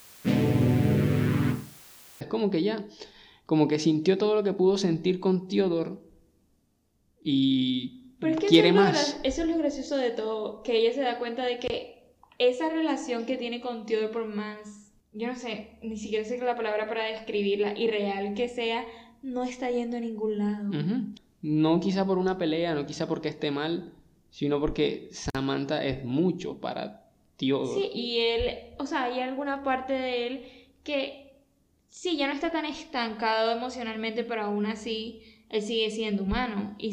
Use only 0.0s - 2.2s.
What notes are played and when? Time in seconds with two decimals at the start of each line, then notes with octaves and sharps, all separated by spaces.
0.24 F2 G#2 B2 D3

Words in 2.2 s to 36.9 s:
Es como que ya, como que sintió todo lo que pudo sentir con Theodore y Pero es que quiere eso, es lo más. eso es lo gracioso de todo, que ella se da cuenta de que esa relación que tiene con Theodore por más, yo no sé, ni siquiera sé la palabra para describirla, irreal que sea, no está yendo a ningún lado. No quizá por una pelea, no quizá porque esté mal, sino porque Samantha es mucho para Theodore. Sí, y él, o sea, hay alguna parte de él que sí, ya no está tan estancado emocionalmente, pero aún así él sigue siendo humano y